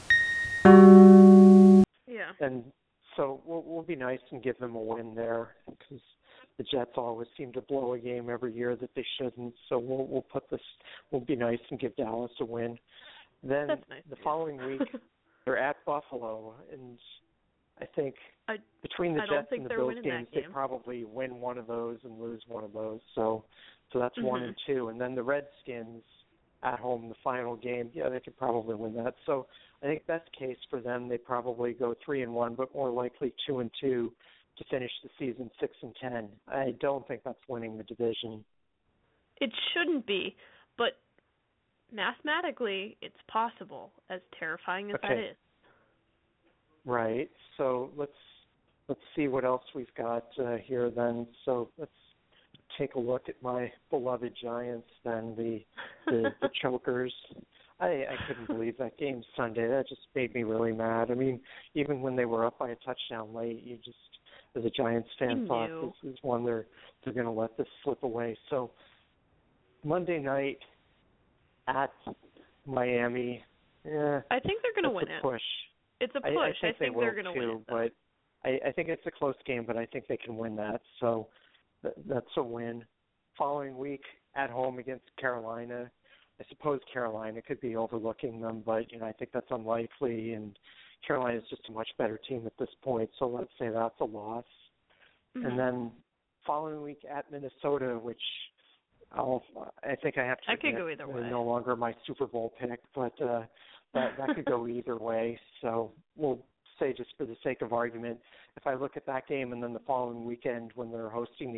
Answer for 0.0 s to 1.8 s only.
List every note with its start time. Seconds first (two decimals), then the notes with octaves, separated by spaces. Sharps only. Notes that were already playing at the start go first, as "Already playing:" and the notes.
0.10 A#6
0.65 G3 F#4